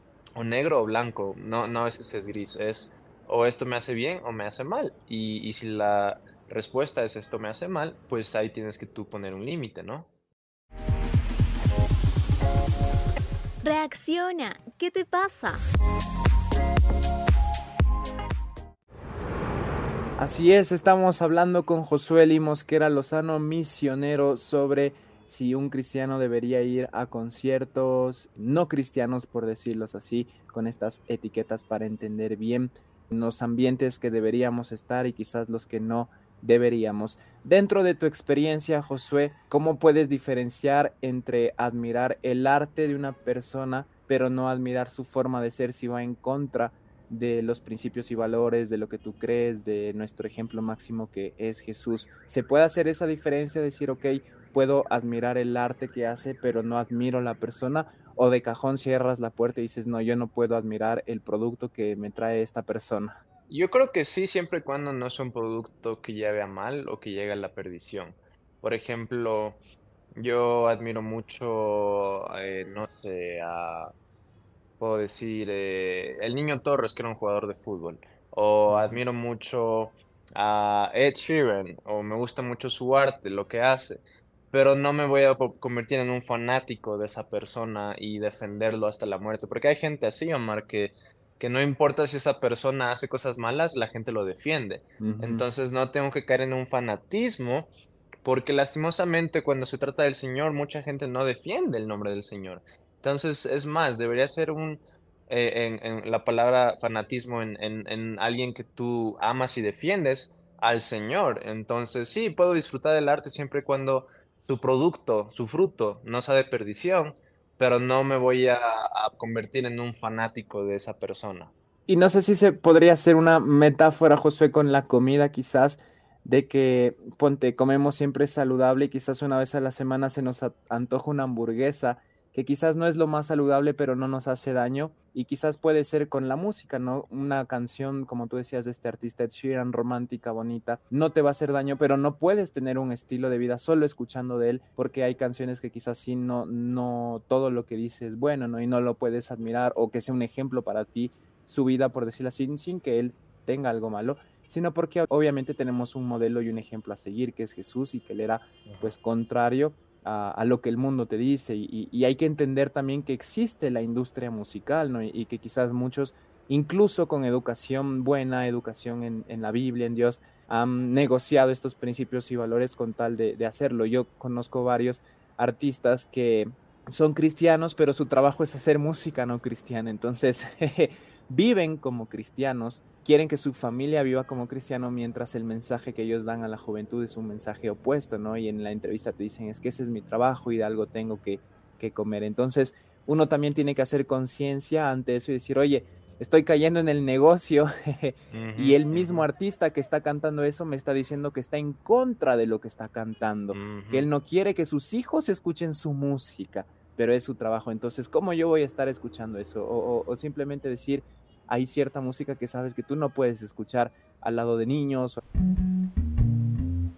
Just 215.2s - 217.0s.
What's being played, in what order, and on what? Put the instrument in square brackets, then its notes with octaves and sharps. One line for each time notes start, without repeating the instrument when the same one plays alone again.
[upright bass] D#3 F#3
F#3
D#2
A#2 D3
F2